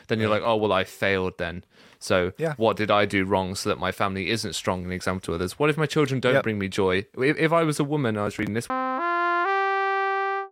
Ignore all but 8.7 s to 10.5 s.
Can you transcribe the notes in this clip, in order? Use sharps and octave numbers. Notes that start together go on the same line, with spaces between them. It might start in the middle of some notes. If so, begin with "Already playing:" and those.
Already playing: C4
F4
G4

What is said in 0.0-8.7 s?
Then you're like, oh well, I failed then. So, Yeah. what did I do wrong so that my family isn't strong and example to others? What if my children don't Yep. bring me joy? If, if I was a woman, I was reading this.